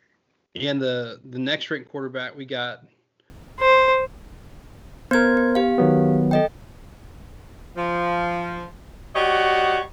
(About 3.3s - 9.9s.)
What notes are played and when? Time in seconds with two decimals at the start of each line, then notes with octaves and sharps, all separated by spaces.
3.60 C5
5.11 B3 A#4 C5 G#6
5.37 B3
5.55 G4 F5
5.78 D#3 F#3 B3
6.31 A4 D#5 G5
7.77 F3
9.16 G3 F#4 C#5 D#5 F#5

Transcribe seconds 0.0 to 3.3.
and the the next ranked quarterback we got